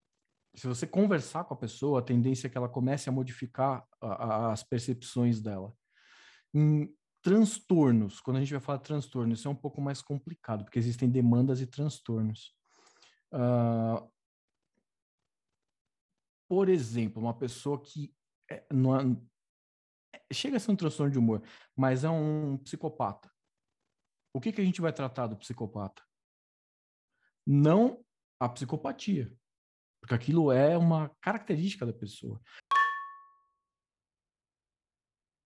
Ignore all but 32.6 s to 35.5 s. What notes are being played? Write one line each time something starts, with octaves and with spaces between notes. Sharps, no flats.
C#6 A6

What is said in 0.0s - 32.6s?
se você conversar com a pessoa, a tendência é que ela comece a modificar a, a, as percepções dela. Em transtornos, quando a gente vai falar de transtorno, isso é um pouco mais complicado, porque existem demandas e transtornos. Uh, por exemplo, uma pessoa que é, é, chega a ser um transtorno de humor, mas é um psicopata. O que, que a gente vai tratar do psicopata? Não a psicopatia, porque aquilo é uma característica da pessoa.